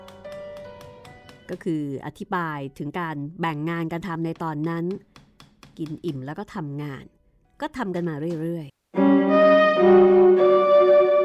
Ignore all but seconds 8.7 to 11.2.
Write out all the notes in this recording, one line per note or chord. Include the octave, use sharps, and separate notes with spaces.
G3 C#4
D#5
G3 F#4
F#4 D5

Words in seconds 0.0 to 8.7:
ก็คืออธิบายถึงการแบ่งงานการทำในตอนนั้นกินอิ่มแล้วก็ทำงานก็ทำกันมาเรื่อย